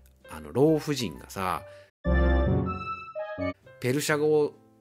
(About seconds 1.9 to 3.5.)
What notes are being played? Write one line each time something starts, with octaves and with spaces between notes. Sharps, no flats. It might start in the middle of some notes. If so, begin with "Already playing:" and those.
C2 F3 C4 D5 A6
F2 A#2 C#3 F#3
E6
D#5 G#5
F#2 D5 D#5 C#7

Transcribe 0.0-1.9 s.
あの老婦人がさ